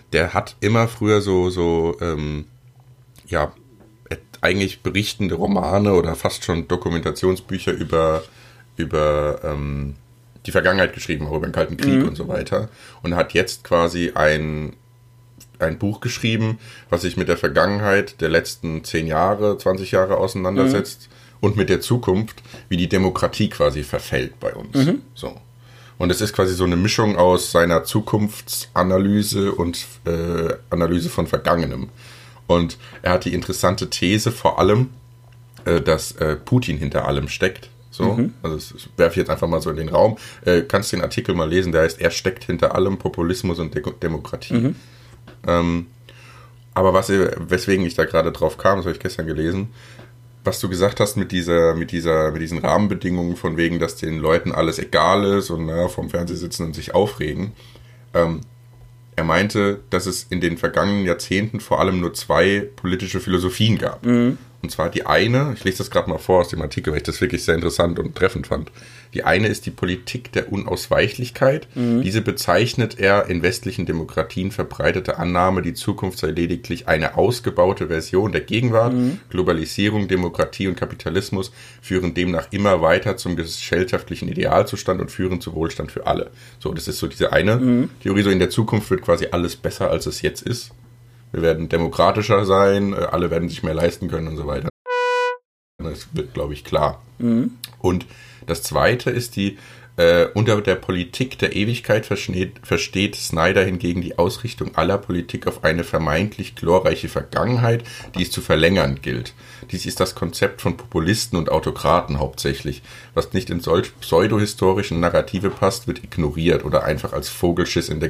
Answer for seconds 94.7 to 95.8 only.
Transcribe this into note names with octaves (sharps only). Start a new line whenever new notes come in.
B4